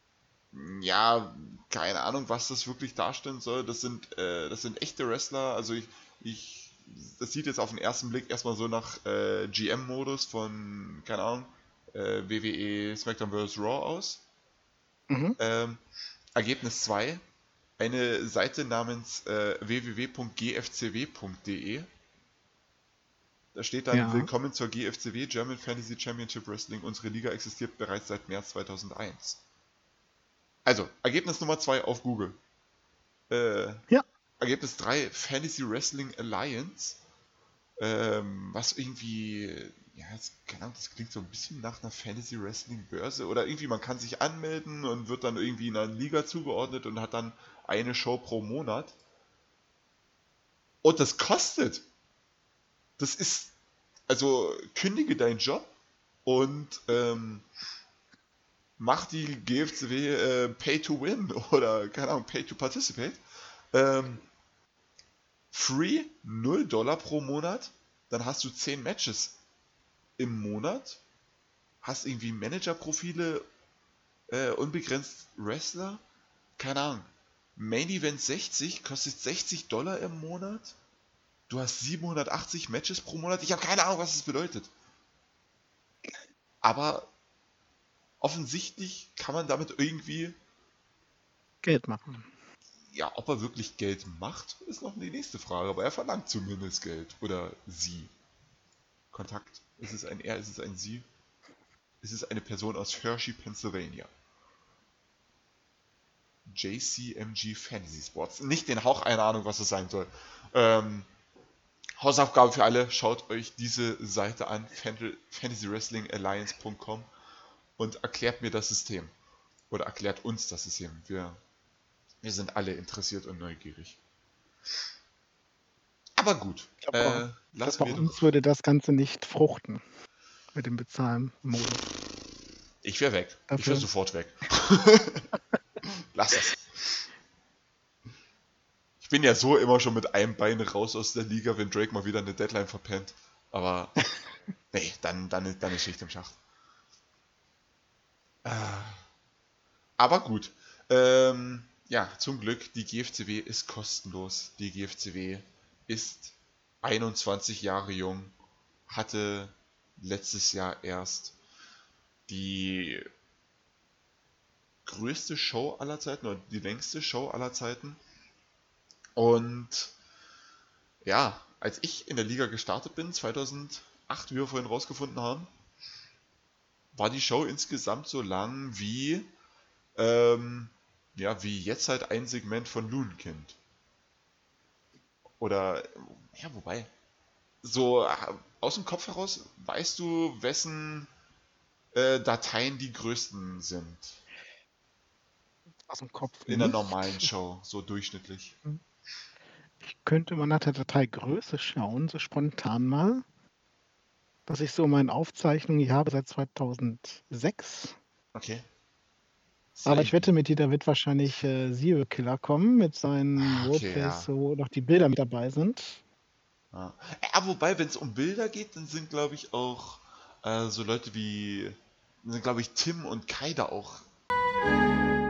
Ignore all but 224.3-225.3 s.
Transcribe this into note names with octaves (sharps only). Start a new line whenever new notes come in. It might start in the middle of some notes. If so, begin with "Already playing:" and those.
Already playing: B4
D2 D3 G#3 B3 D4 G#4